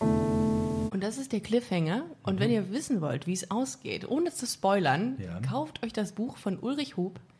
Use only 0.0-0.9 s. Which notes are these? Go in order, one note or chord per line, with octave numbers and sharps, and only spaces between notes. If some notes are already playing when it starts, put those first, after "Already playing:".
F1 E2 D3 A3